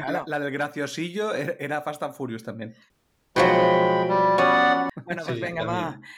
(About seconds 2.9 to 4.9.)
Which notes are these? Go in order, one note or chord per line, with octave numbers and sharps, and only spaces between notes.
B2 F3 F#3 G#3 G5 B5
G3
B3 C#4 D5 F#5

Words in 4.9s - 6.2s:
Bueno, pues venga, va.